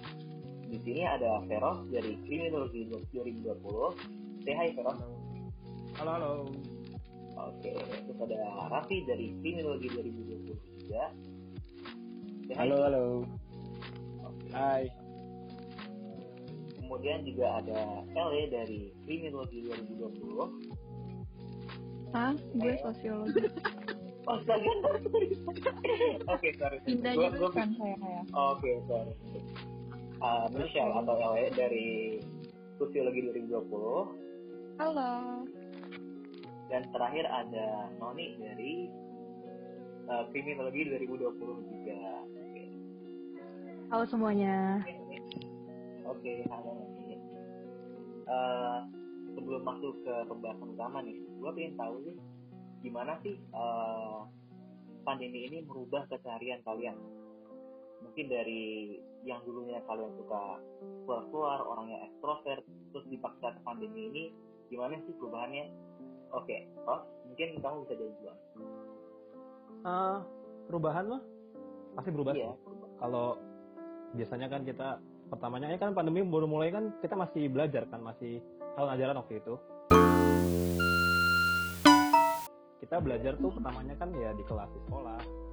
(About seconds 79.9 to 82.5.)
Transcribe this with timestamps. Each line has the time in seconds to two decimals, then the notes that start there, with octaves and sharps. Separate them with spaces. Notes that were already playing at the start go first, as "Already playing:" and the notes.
79.91 F2 D4 A4 C#6
80.80 F6
81.85 D4 F#5 B5
82.13 E5 A#5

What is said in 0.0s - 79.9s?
Di sini ada Feros dari Kriminologi 2020. Say hi Feros. Halo, halo. Oke, terus ada Raffi dari Kriminologi 2020 juga. Say hi. Halo, halo. Oke. Hai. Kemudian juga ada Ele dari Kriminologi 2020. Hah? Gue sosiologi. Oh, Oke, sorry. Pindah Gua- gua- jurusan saya kayak. Oke, sorry. Uh, Michelle atau Ele dari Sosiologi 2020 Halo. dan terakhir ada Noni dari uh, Kriminologi 2020 juga. Oke. Halo semuanya. Oke, halo Noni. Uh, sebelum masuk ke pembahasan utama nih, gue pengen tahu sih gimana sih uh, pandemi ini merubah keseharian kalian. Mungkin dari yang dulunya kalian suka keluar-keluar, orangnya ekstrovert, terus dipaksa ke pandemi ini, gimana sih perubahannya? Oke, Ros, mungkin kamu bisa jawab duluan. Ah, perubahan mah pasti berubah Iya, sih. Kalau biasanya kan kita pertamanya ya kan pandemi baru mulai kan kita masih belajar kan masih tahun ajaran waktu itu.